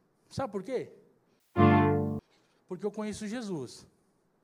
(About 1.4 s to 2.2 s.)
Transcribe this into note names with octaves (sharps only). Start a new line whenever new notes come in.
G2 D3 A3 D4 F4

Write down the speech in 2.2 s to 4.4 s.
Porque eu conheço Jesus.